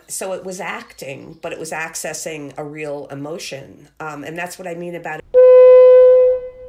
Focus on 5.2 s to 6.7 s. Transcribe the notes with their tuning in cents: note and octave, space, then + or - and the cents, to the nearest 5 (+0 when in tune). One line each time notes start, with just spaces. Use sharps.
B4 +45